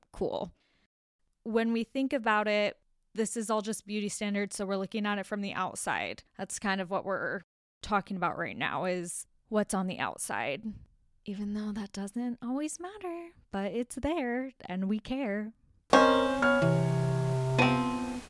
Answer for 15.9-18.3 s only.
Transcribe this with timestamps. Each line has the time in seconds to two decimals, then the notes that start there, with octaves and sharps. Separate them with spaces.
15.93 C4 C#4 A#4 C5 D#5
16.42 B3 C#5 F6
16.62 C3 E3
17.59 F3 B3 C4 D#7